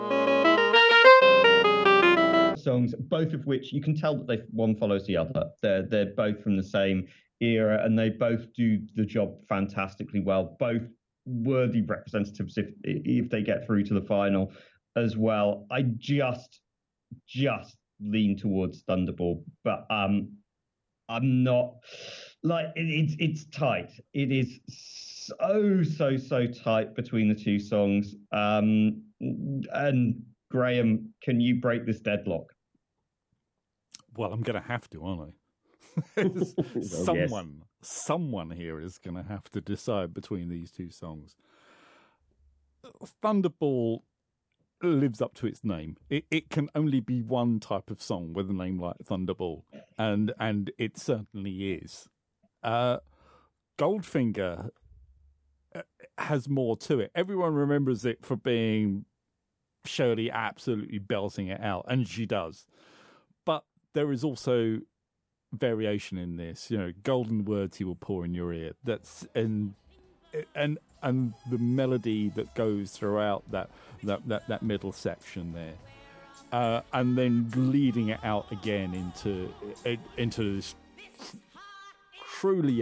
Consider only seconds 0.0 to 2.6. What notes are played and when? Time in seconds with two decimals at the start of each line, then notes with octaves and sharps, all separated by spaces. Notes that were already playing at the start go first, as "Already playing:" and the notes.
Already playing: A#2 G#3
0.08 C#4
0.25 C#4
0.41 E4
0.56 A#4
0.73 A#4
0.89 A#4
1.04 C5
1.20 F2 C#3 G3 C5
1.42 A#4
1.63 G#4
1.84 G4
2.00 F4
2.16 E4
2.32 E4